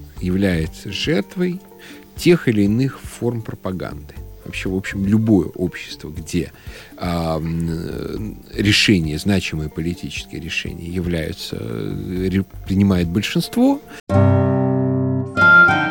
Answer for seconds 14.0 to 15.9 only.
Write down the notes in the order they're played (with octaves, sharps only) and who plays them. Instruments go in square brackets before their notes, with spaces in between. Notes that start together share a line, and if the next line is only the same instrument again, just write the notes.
[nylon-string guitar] G2 C3
[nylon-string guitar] F3 D#5 [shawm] F5
[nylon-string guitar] D3 D#4 [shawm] G5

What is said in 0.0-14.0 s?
является жертвой тех или иных форм пропаганды. Вообще, в общем, любое общество, где э, решения, значимые политические решения являются, принимает большинство,